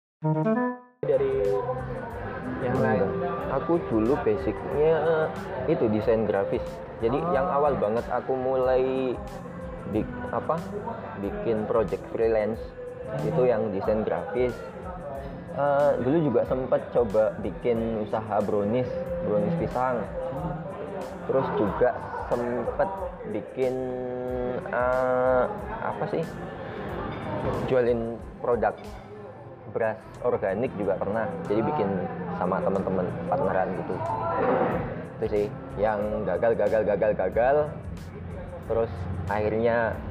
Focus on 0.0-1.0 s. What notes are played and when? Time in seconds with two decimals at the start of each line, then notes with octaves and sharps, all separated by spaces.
0.24 D#3
0.34 D#3
0.45 A3
0.55 B3